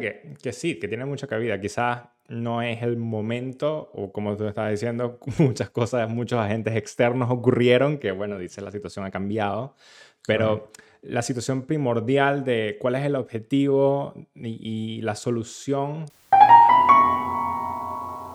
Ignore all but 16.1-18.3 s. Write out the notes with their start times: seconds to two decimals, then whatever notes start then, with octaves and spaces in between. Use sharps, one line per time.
16.32 G5
16.41 G#5
16.49 A#5
16.69 B5
16.89 C#6